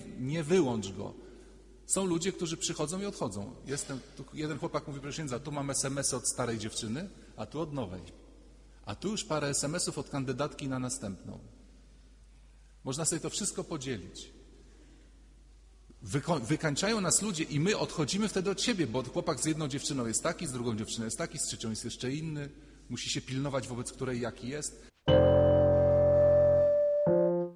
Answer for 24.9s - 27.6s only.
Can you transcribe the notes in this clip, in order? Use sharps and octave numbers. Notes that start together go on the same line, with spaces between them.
F1 C5 D5 F#7
F3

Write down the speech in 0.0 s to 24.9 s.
nie wyłącz go. Są ludzie, którzy przychodzą i odchodzą. Jestem, jeden chłopak mówi, proszę księdza, tu mam SMS-y od starej dziewczyny, a tu od nowej. A tu już parę SMS-ów od kandydatki na następną. Można sobie to wszystko podzielić. Wyko- wykańczają nas ludzie i my odchodzimy wtedy od siebie, bo chłopak z jedną dziewczyną jest taki, z drugą dziewczyną jest taki, z trzecią jest jeszcze inny. Musi się pilnować, wobec której jaki jest.